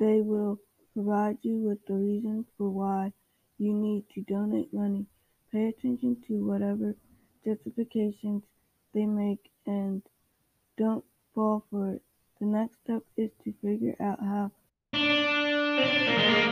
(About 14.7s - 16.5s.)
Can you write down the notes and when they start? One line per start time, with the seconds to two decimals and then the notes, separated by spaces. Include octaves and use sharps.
14.94 D4
15.78 C4
15.84 D4
16.07 A#3
16.18 G#3
16.29 A#3